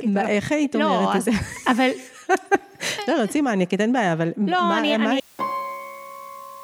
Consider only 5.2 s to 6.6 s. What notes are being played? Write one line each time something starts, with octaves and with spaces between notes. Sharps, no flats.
C#5 C6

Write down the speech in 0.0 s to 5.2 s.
אה, מה, איך היית לא, אומרת את אז- זה? אבל לא, לא, צאי מניאקית, אין בעיה, אבל לא, מה אני, מה אני...